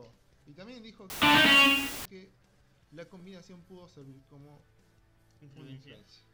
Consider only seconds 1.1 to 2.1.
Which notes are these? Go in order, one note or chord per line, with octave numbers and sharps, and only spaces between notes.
D3
D#4
C#4